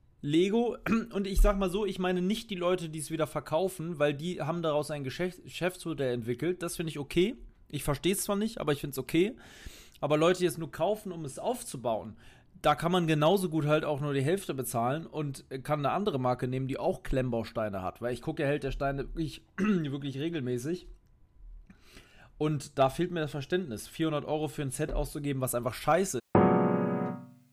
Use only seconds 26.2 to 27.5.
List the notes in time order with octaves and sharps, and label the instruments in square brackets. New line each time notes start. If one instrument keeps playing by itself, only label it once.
[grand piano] A#2 C#3 F3 F#3 G#3 B3